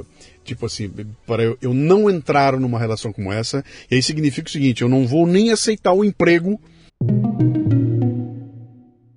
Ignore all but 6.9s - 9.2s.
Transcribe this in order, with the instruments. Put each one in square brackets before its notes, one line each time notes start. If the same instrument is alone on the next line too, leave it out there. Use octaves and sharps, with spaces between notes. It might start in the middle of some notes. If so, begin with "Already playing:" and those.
[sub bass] A#2
[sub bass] B2 [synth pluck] G#3
[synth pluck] A#3
[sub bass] B2 [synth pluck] D#4
[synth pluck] D#4
[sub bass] G#2
[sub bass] A#2 [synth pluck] C#4
[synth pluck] B3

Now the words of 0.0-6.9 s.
Ó. Tipo assim, para eu, eu não entrar numa relação como essa, e aí significa o seguinte: eu não vou nem aceitar o emprego